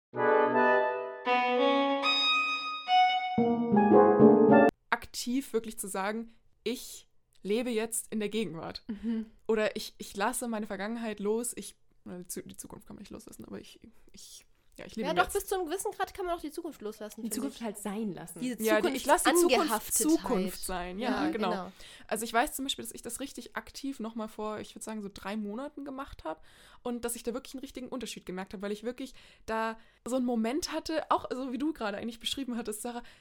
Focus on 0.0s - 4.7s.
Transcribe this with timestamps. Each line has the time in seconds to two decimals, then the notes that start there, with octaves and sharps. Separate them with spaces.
0.15 B2 D4 G#4 A4 B4
0.52 G4 B4 D#5 E5 A5
1.25 B3
1.58 C#4
2.02 D#6
2.87 F#5
3.38 A#3
3.72 G#3 G4 G#5
3.91 E4 F#4 G#4 B4 C5
4.20 A3 A#3 D4 G#4
4.49 A3 C#4 G4 D5 F5 A5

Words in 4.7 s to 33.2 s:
aktiv wirklich zu sagen, ich lebe jetzt in der Gegenwart. Oder ich, ich lasse meine Vergangenheit los. Ich, die Zukunft kann man nicht loslassen, aber ich, ich, ja, ich lebe Ja, doch, Jetzt. bis zu einem gewissen Grad kann man auch die Zukunft loslassen. Die Zukunft ich. halt sein lassen. Diese Ja, die, ich lasse die Zukunft. Zukunft sein. Ja, Ja, genau. genau. Also ich weiß zum Beispiel, dass ich das richtig aktiv nochmal vor, ich würde sagen, so drei Monaten gemacht habe und dass ich da wirklich einen richtigen Unterschied gemerkt habe, weil ich wirklich da so einen Moment hatte, auch so wie du gerade eigentlich beschrieben hattest, Sarah,